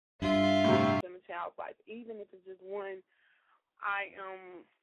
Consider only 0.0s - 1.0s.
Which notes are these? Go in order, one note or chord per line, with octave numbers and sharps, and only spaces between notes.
G2 F4 E5
A2 C3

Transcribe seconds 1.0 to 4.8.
in a child's life, even if it's just one. I am